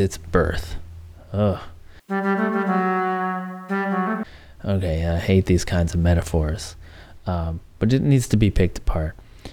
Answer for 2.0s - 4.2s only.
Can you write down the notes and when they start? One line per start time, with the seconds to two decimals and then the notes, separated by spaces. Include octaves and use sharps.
2.09 G3
2.23 G3
2.37 A3
2.52 G3
2.67 F#3
3.69 G3
3.91 F#3
4.07 A3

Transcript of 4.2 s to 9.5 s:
Okay, I hate these kinds of metaphors, um, but it needs to be picked apart.